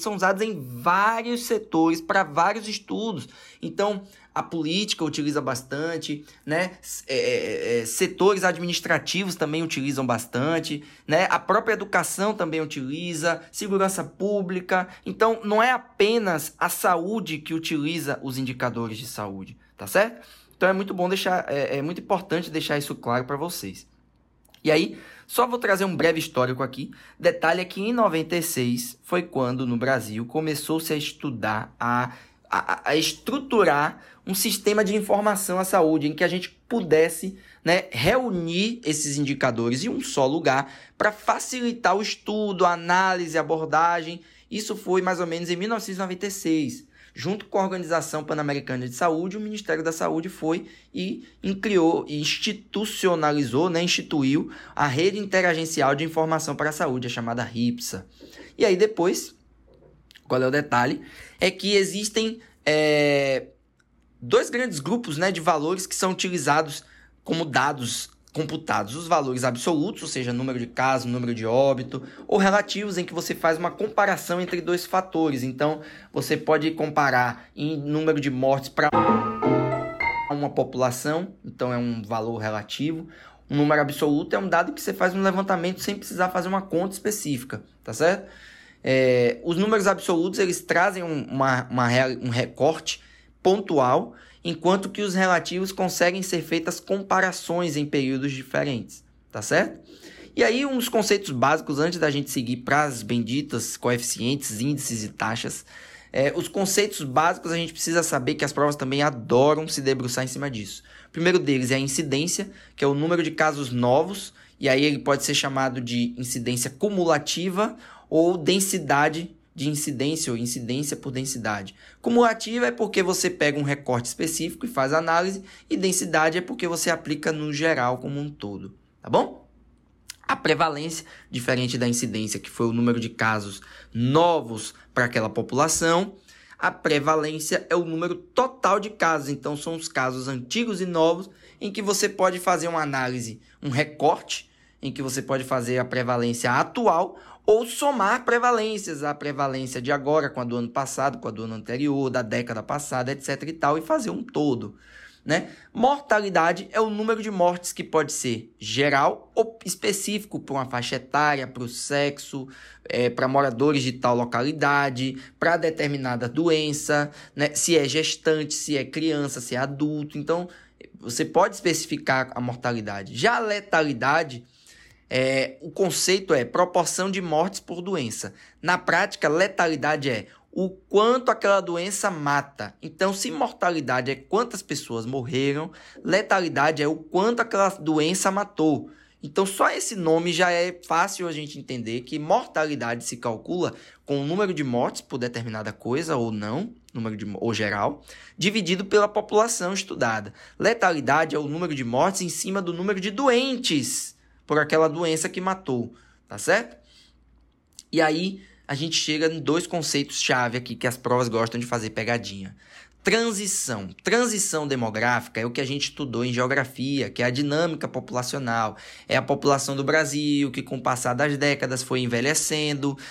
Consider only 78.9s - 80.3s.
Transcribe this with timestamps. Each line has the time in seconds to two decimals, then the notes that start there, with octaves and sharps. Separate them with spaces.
78.92 D2 A2 C5 G#5 A#5 D#6
79.08 A3
79.42 C3 D#4 F4 A4
79.72 E5
80.00 A#5 C7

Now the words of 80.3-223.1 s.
uma população, então é um valor relativo. Um número absoluto é um dado que você faz um levantamento sem precisar fazer uma conta específica, tá certo? É, os números absolutos eles trazem uma, uma, um recorte pontual, enquanto que os relativos conseguem ser feitas comparações em períodos diferentes tá certo? E aí, uns conceitos básicos antes da gente seguir para as benditas coeficientes, índices e taxas. É, os conceitos básicos a gente precisa saber que as provas também adoram se debruçar em cima disso. O primeiro deles é a incidência, que é o número de casos novos, e aí ele pode ser chamado de incidência cumulativa ou densidade de incidência ou incidência por densidade. Cumulativa é porque você pega um recorte específico e faz análise, e densidade é porque você aplica no geral como um todo tá bom? A prevalência, diferente da incidência, que foi o número de casos novos para aquela população, a prevalência é o número total de casos. Então, são os casos antigos e novos em que você pode fazer uma análise, um recorte, em que você pode fazer a prevalência atual ou somar prevalências, a prevalência de agora com a do ano passado, com a do ano anterior, da década passada, etc e tal, e fazer um todo né? Mortalidade é o número de mortes que pode ser geral ou específico para uma faixa etária, para o sexo, é, para moradores de tal localidade, para determinada doença, né? Se é gestante, se é criança, se é adulto. Então, você pode especificar a mortalidade. Já a letalidade é, o conceito é proporção de mortes por doença. Na prática, letalidade é o quanto aquela doença mata. Então, se mortalidade é quantas pessoas morreram, letalidade é o quanto aquela doença matou. Então, só esse nome já é fácil a gente entender que mortalidade se calcula com o número de mortes por determinada coisa ou não, número de ou geral, dividido pela população estudada. Letalidade é o número de mortes em cima do número de doentes por aquela doença que matou, tá certo? E aí, a gente chega em dois conceitos chave aqui que as provas gostam de fazer pegadinha. Transição. Transição demográfica é o que a gente estudou em geografia, que é a dinâmica populacional. É a população do Brasil que, com o passar das décadas, foi envelhecendo.